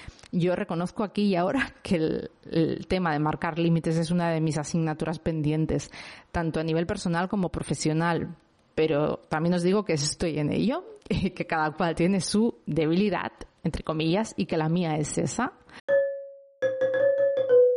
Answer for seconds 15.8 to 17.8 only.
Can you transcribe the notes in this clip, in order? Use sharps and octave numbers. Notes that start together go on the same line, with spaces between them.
C#5
C5
C5
C5
C#5
C#5
C5
B4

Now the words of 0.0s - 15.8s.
Yo reconozco aquí y ahora que el, el tema de marcar límites es una de mis asignaturas pendientes, tanto a nivel personal como profesional. Pero también os digo que estoy en ello y que cada cual tiene su debilidad, entre comillas, y que la mía es esa,